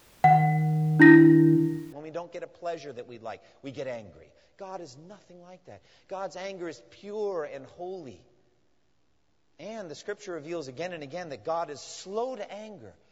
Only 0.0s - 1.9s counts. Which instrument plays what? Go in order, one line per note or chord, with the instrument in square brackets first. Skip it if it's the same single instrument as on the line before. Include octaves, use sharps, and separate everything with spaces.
[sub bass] D#3 [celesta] F#5
[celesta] D4 E4 A#6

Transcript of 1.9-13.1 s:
When we don't get a pleasure that we'd like, we get angry. God is nothing like that. God's anger is pure and holy. And the scripture reveals again and again that God is slow to anger,